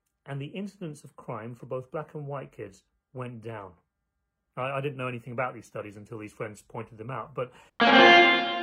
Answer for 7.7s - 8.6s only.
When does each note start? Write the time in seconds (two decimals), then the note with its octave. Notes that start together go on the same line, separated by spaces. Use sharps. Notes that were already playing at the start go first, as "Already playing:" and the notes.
7.81 A#3
7.87 C#4
7.93 C4
7.98 F4